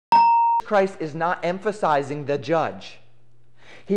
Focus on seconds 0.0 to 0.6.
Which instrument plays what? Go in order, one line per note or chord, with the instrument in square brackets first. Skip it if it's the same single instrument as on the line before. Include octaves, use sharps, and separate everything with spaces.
[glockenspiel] A#5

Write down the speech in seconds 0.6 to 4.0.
Christ is not emphasizing the judge. He